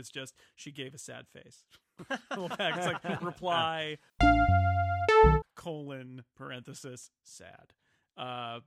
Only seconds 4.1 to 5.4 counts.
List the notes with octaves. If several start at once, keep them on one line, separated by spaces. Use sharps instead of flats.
A1 D4 F5
F#2
A4
B1 D#3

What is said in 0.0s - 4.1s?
is just she gave a sad face. It's like reply